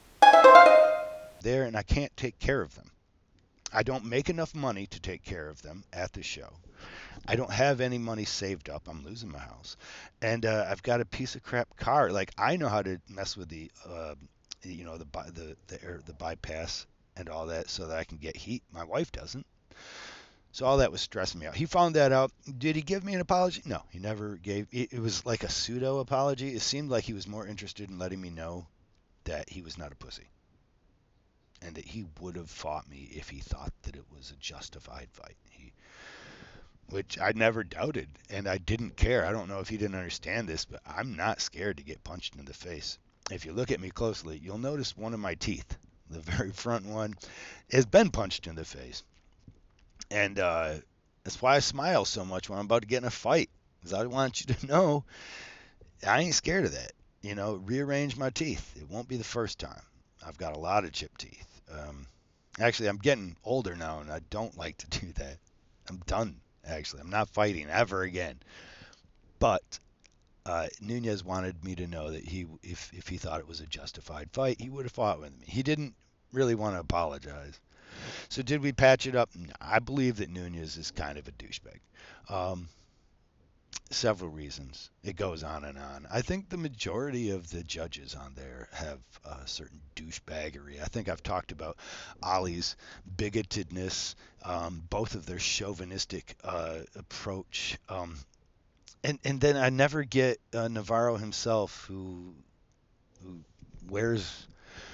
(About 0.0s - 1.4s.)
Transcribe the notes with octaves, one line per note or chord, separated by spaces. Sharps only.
G#5
E5
C5
F5
D#5